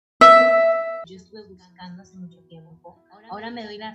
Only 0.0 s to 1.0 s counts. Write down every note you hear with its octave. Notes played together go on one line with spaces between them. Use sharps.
E5